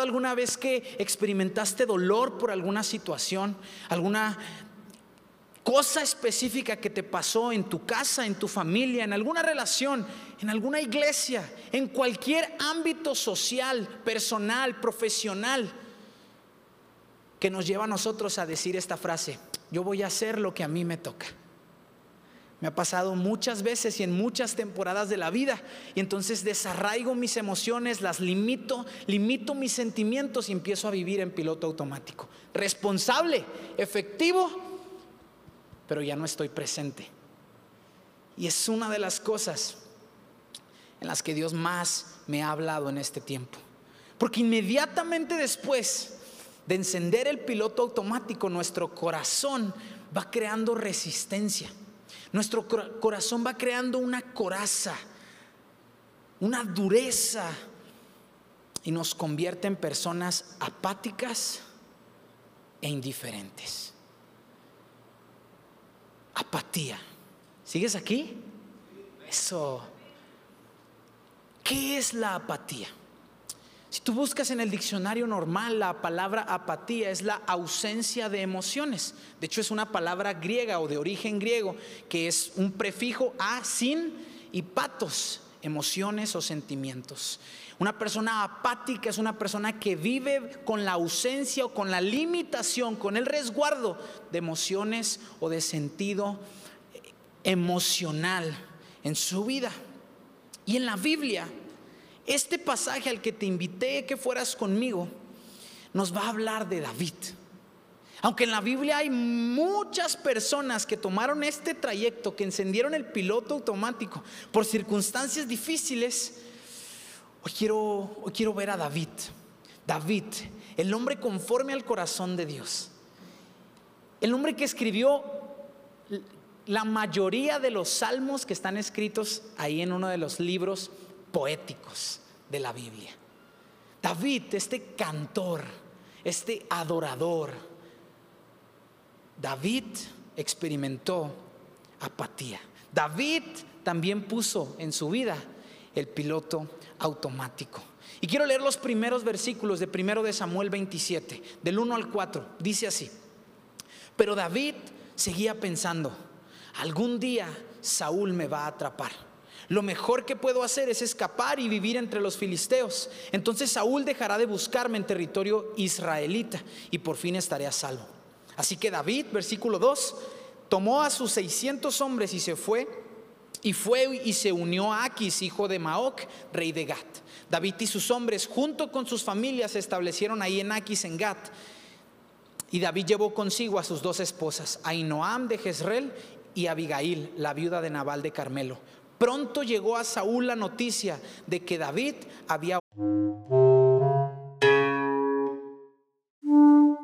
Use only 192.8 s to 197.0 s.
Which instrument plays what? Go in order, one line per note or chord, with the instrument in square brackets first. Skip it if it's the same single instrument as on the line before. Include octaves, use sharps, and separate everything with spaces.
[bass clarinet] G#2
C3
C#3
[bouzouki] C#3
[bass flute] D4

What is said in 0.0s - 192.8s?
alguna vez que experimentaste dolor por alguna situación, alguna cosa específica que te pasó en tu casa, en tu familia, en alguna relación, en alguna iglesia, en cualquier ámbito social, personal, profesional, que nos lleva a nosotros a decir esta frase, yo voy a hacer lo que a mí me toca. Me ha pasado muchas veces y en muchas temporadas de la vida. Y entonces desarraigo mis emociones, las limito, limito mis sentimientos y empiezo a vivir en piloto automático. Responsable, efectivo, pero ya no estoy presente. Y es una de las cosas en las que Dios más me ha hablado en este tiempo. Porque inmediatamente después de encender el piloto automático, nuestro corazón va creando resistencia. Nuestro corazón va creando una coraza, una dureza y nos convierte en personas apáticas e indiferentes apatía. ¿Sigues aquí? Eso. ¿Qué es la apatía? Si tú buscas en el diccionario normal, la palabra apatía es la ausencia de emociones. De hecho, es una palabra griega o de origen griego que es un prefijo a, sin y patos, emociones o sentimientos. Una persona apática es una persona que vive con la ausencia o con la limitación, con el resguardo de emociones o de sentido emocional en su vida. Y en la Biblia, este pasaje al que te invité que fueras conmigo, nos va a hablar de David. Aunque en la Biblia hay muchas personas que tomaron este trayecto, que encendieron el piloto automático por circunstancias difíciles, hoy quiero, hoy quiero ver a David. David, el hombre conforme al corazón de Dios. El hombre que escribió la mayoría de los salmos que están escritos ahí en uno de los libros poéticos de la Biblia. David, este cantor, este adorador, David experimentó apatía. David también puso en su vida el piloto automático. Y quiero leer los primeros versículos de primero de Samuel 27, del 1 al 4. Dice así: Pero David seguía pensando, algún día Saúl me va a atrapar. Lo mejor que puedo hacer es escapar y vivir entre los filisteos. Entonces Saúl dejará de buscarme en territorio israelita y por fin estaré a salvo. Así que David, versículo 2, tomó a sus 600 hombres y se fue y fue y se unió a Aquis, hijo de Maoc, rey de Gat. David y sus hombres, junto con sus familias, se establecieron ahí en Aquis, en Gat. Y David llevó consigo a sus dos esposas, Ainoam de Jezreel y Abigail, la viuda de Nabal de Carmelo. Pronto llegó a Saúl la noticia de que David había